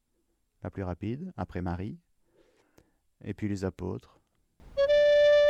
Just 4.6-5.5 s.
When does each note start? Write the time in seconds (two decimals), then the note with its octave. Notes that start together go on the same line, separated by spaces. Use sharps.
4.77 C#5
4.88 D5